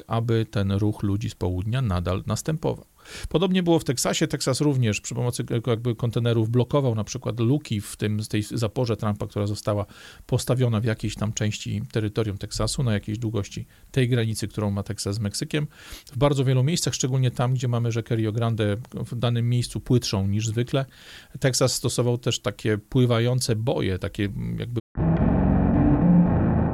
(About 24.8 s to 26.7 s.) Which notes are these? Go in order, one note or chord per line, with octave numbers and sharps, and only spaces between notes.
B1 F#2 D#3 E3
G#1 C#2 F#2 A#3
G1 C#2 C3 D4
F3 G3 A3
F1 E2 A2